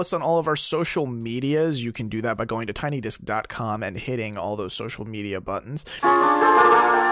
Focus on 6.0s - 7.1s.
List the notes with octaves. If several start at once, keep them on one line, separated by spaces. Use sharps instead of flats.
C#4 F4 G#4 C#5
D4 D5
G#4 A4 C5
A#3 D4 F4 D5
A#3 F4 A4
G5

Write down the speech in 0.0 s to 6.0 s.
us on all of our social medias, you can do that by going to tinydisc.com and hitting all those social media buttons.